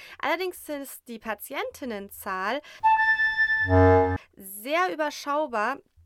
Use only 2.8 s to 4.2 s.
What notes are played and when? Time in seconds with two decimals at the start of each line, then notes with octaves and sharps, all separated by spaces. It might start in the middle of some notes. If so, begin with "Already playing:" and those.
2.83 A5
2.98 A6
3.63 F#2